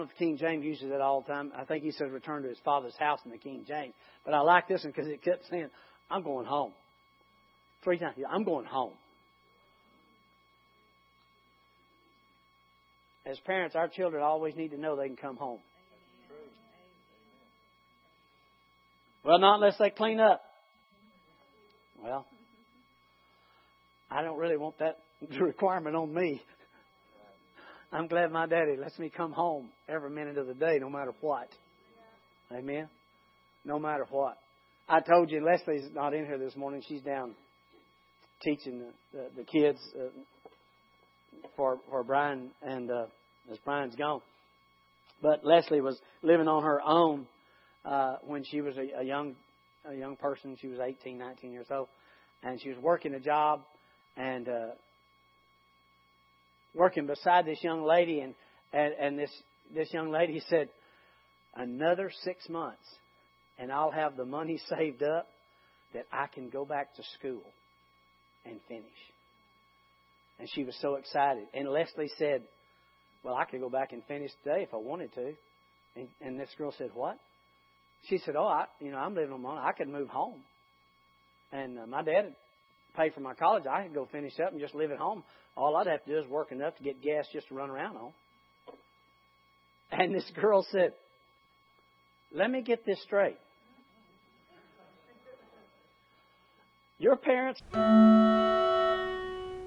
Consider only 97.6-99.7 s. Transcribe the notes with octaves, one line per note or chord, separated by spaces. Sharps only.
A3 F#4 E5 E6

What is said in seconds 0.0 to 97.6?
know if King James uses it all the time. I think he says return to his father's house in the King James. But I like this one because it kept saying, I'm going home. Three times. I'm going home. As parents, our children always need to know they can come home. Well, not unless they clean up. Well, I don't really want that requirement on me. I'm glad my daddy lets me come home every minute of the day, no matter what. Amen. No matter what. I told you Leslie's not in here this morning. She's down teaching the the, the kids uh, for for Brian and uh, as Brian's gone. But Leslie was living on her own uh, when she was a, a young a young person. She was 18, 19 years old, and she was working a job and uh, working beside this young lady. And, and and this this young lady said, "Another six months, and I'll have the money saved up that I can go back to school and finish." And she was so excited. And Leslie said, "Well, I could go back and finish today if I wanted to." And, and this girl said, "What?" She said, "Oh, I, you know, I'm living on my own. I could move home." And uh, my dad paid for my college. I could go finish up and just live at home. All I'd have to do is work enough to get gas just to run around on. And this girl said, "Let me get this straight. Your parents